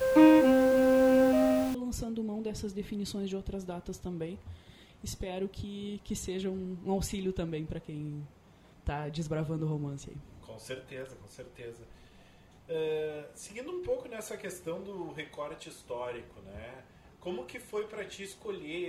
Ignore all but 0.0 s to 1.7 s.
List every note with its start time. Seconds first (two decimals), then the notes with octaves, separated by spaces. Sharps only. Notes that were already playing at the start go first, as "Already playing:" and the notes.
Already playing: C5
0.16 D#4
0.45 C4
0.74 C4
1.33 D#5